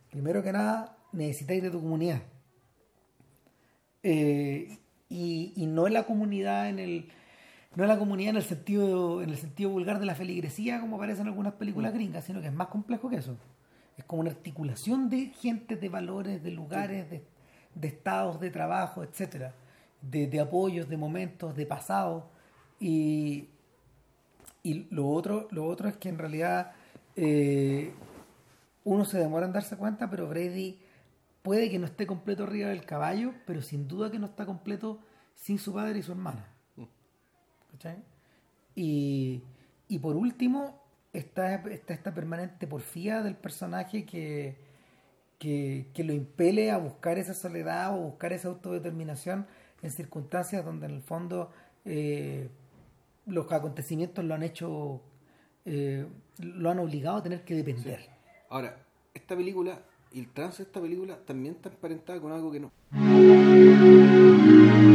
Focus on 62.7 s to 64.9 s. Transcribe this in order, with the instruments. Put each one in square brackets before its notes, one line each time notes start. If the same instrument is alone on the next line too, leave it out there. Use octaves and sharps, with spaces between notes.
[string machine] C#3 G#3 F#4
A#2 G#3 D#4 G#4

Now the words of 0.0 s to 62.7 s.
Primero que nada, necesitáis de tu comunidad. Eh, y, y, no la comunidad en el no la comunidad en el sentido en el sentido vulgar de la feligresía como aparece en algunas películas mm. gringas sino que es más complejo que eso es como una articulación de gente, de valores, de lugares, de, estados de trabajo, etcétera, de, apoyos, de momentos, de pasado. Y, y lo otro, lo otro es que en realidad eh, uno se demora en darse cuenta, pero Brady puede que no esté completo arriba del caballo, pero sin duda que no está completo sin su padre y su hermana. Y, y por último, está, esta permanente porfía del personaje que, que, lo impele a buscar esa soledad o buscar esa autodeterminación en circunstancias donde en el fondo eh, los acontecimientos lo han hecho, eh, lo han obligado a tener que depender. Ahora, esta película y el trance de esta película también está emparentada con algo que no,